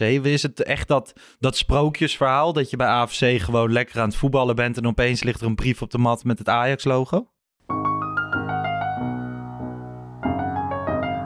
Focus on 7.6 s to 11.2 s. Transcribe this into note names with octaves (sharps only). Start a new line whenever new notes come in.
G#1 G#2 D#3 C#6
C#6
D#6
F6
G#1 G#2 D#3 F6
F#5
F5
F#5
B1 B2
B1 B2
G#1 F#2 C#3 F5
F#5
G#5
C#5
G#1 F#2 C#3 D#5
F5